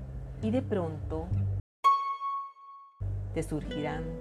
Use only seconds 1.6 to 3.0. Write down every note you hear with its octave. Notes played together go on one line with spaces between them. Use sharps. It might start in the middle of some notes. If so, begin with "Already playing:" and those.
C#6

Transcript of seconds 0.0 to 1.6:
Y de pronto